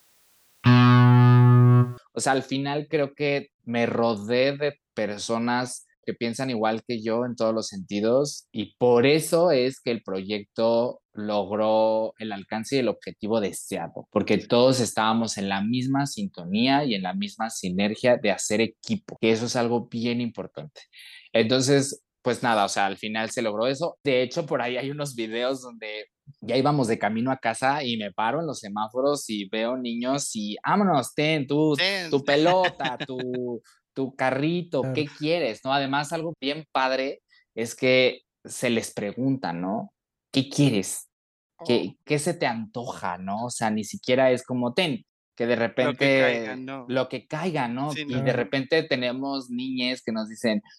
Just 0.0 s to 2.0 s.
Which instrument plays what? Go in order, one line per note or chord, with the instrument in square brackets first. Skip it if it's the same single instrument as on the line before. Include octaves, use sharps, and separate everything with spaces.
[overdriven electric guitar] B2